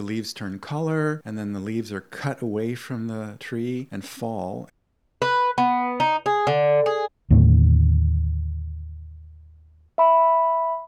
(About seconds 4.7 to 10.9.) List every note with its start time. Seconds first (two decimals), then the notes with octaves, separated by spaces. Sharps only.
5.22 B4
5.58 B3
6.00 D#4
6.26 G#4
6.47 D3
6.86 G#4
7.30 D#2 A2 D3 A3
9.98 E5 B5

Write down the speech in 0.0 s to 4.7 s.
leaves turn color and then the leaves are cut away from the tree and fall,